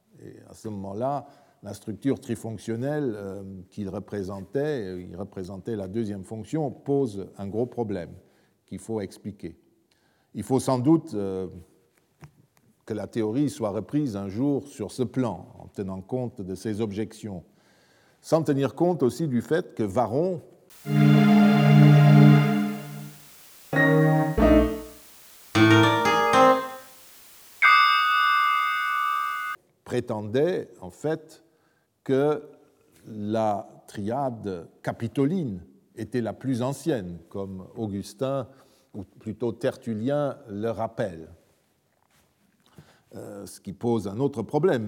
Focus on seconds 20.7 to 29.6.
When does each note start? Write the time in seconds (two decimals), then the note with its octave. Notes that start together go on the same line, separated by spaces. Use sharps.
20.83 D3 G#3 F5
23.73 D#3 C#4 A#6
24.37 A#1 A3 D4 D#4
25.55 A2
25.70 A#4
25.83 D5
26.05 G#4
26.33 C4
27.62 D6 D#6 F#6 G6 C7 C#7